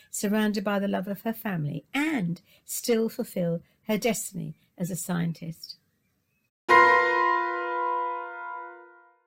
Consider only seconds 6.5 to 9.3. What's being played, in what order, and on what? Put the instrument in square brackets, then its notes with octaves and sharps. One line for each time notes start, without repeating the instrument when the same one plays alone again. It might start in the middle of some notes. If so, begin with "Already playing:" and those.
[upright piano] F4 A#4 B4 C6 A#6 C7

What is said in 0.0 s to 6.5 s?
surrounded by the love of her family, and still fulfill her destiny as a scientist.